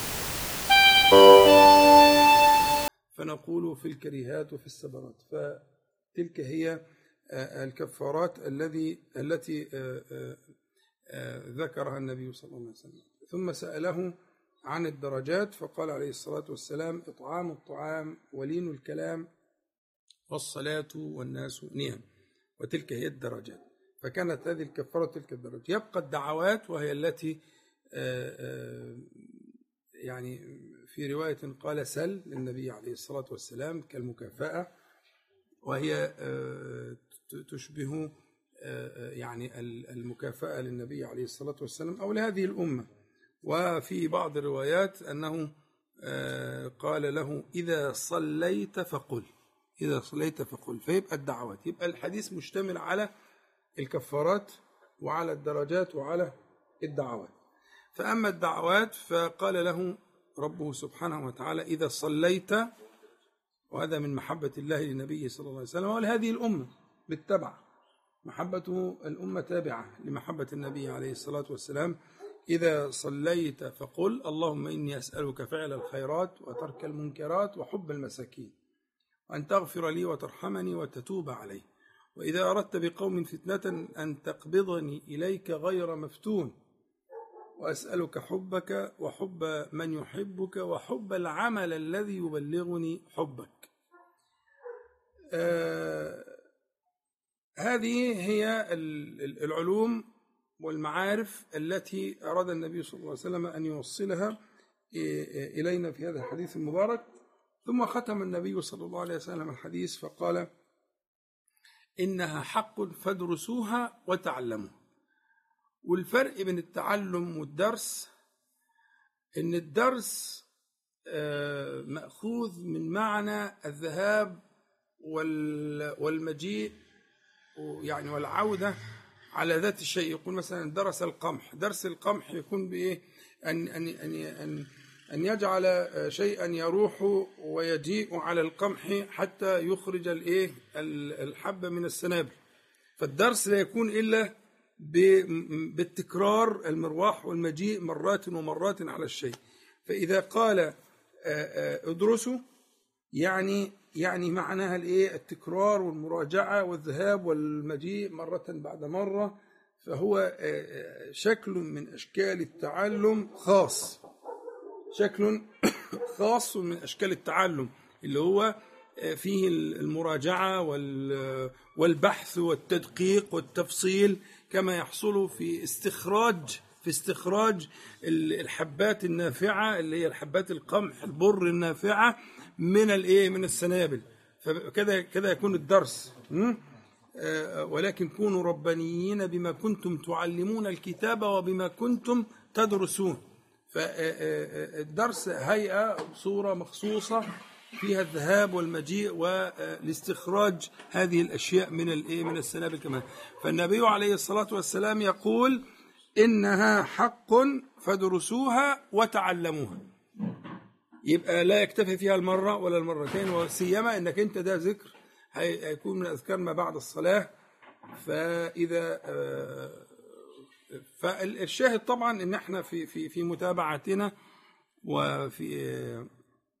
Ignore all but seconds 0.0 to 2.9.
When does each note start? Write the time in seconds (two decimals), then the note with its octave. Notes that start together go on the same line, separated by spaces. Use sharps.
0.70 G5
1.11 G2 B5
1.46 D4 A5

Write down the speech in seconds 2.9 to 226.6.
فنقول في الكريهات وفي السبرات. فتلك هي الكفارات الذي التي ذكرها النبي صلى الله عليه وسلم. ثم سأله عن الدرجات فقال عليه الصلاة والسلام إطعام الطعام ولين الكلام والصلاة والناس نيام. وتلك هي الدرجات. فكانت هذه الكفارة تلك الدرجات. يبقى الدعوات وهي التي يعني في رواية قال سل للنبي عليه الصلاة والسلام كالمكافأة وهي تشبه يعني المكافأة للنبي عليه الصلاة والسلام أو لهذه الأمة. وفي بعض الروايات أنه قال له إذا صليت فقل إذا صليت فقل. فيبقى الدعوات يبقى الحديث مشتمل على الكفارات وعلى الدرجات وعلى الدعوات. فأما الدعوات فقال له ربه سبحانه وتعالى إذا صليت وهذا من محبة الله للنبي صلى الله عليه وسلم ولهذه الأمة بالتبع. محبته الأمة تابعة لمحبة النبي عليه الصلاة والسلام. إذا صليت فقل اللهم إني أسألك فعل الخيرات وترك المنكرات وحب المساكين وأن تغفر لي وترحمني وتتوب علي. وإذا أردت بقوم فتنة أن تقبضني إليك غير مفتون. وأسألك حبك وحب من يحبك وحب العمل الذي يبلغني حبك. آه هذه هي العلوم والمعارف التي أراد النبي صلى الله عليه وسلم أن يوصلها إلينا في هذا الحديث المبارك. ثم ختم النبي صلى الله عليه وسلم الحديث فقال إنها حق فادرسوها وتعلموا والفرق بين التعلم والدرس إن الدرس آه، مأخوذ من معنى الذهاب والمجيء يعني والعودة على ذات الشيء. يقول مثلا درس القمح درس القمح يكون بإيه؟ أن, أن, أن, أن, أن يجعل شيئا يروح ويجيء على القمح حتى يخرج الإيه؟ الحبة من السنابل. فالدرس لا يكون إلا بالتكرار المرواح والمجيء مرات ومرات على الشيء. فإذا قال ادرسوا يعني يعني معناها الإيه؟ التكرار والمراجعة والذهاب والمجيء مرة بعد مرة. فهو شكل من أشكال التعلم خاص. شكل خاص من أشكال التعلم اللي هو فيه المراجعة والبحث والتدقيق والتفصيل كما يحصل في استخراج في استخراج الحبات النافعة اللي هي الحبات القمح البر النافعة من الايه من السنابل. فكذا كذا يكون الدرس. آه، ولكن كونوا ربانيين بما كنتم تعلمون الكتاب وبما كنتم تدرسون. فالدرس هيئة صورة مخصوصة فيها الذهاب والمجيء والاستخراج هذه الأشياء من الايه من السنابل كمان. فالنبي عليه الصلاة والسلام يقول إنها حق فادرسوها وتعلموها. يبقى لا يكتفي فيها المرة ولا المرتين وسيما إنك أنت ده ذكر هيكون من أذكار ما بعد الصلاة. فإذا آه، فالشاهد طبعا إن إحنا في في في متابعتنا وفي آه،